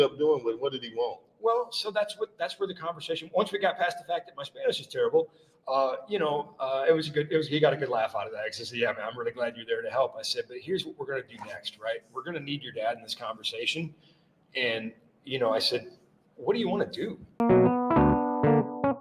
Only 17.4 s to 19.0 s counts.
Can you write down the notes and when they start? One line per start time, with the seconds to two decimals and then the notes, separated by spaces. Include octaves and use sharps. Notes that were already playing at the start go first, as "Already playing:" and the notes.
Already playing: A#3
17.49 B2 F#3
17.65 B3
17.90 E4
17.96 D2 B3 D4
18.43 D3 A#3
18.84 C#4